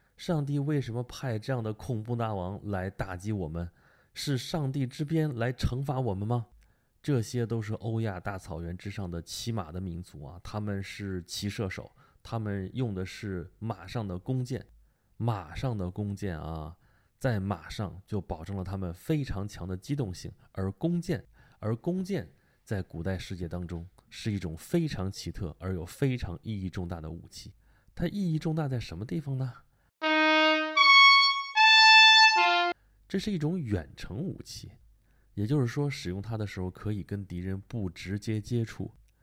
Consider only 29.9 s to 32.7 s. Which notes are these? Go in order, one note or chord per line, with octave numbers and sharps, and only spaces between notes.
D#4
C#6
A5
F4